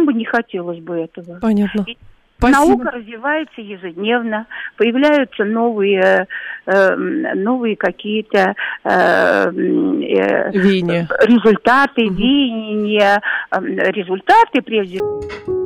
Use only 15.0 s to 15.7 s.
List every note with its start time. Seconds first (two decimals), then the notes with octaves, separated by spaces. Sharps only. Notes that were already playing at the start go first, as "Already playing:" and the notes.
Already playing: G#4
15.48 F#4